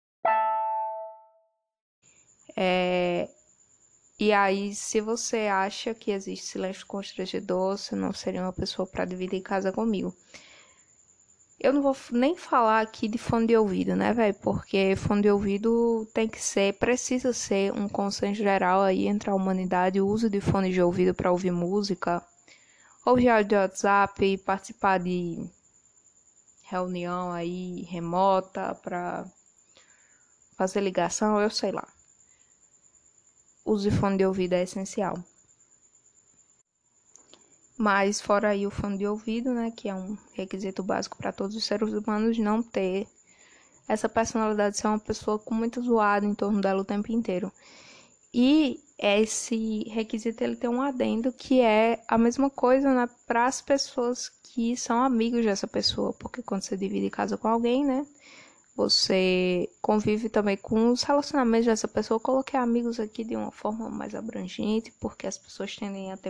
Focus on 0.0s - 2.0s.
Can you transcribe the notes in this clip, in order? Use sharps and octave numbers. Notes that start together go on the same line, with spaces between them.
E5 A5